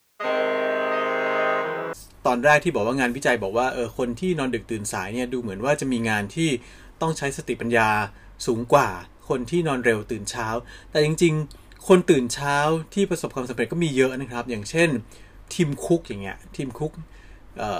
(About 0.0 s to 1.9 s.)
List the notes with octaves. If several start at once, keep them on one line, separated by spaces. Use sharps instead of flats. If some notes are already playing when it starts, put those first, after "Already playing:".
C3 D#3 G#3 C4 D#5
D#5
D#5
F#2 C#3 E3